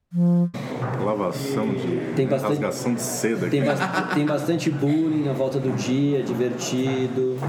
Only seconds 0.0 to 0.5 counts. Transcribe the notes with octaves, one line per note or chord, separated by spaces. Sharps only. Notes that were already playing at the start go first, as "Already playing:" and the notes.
F3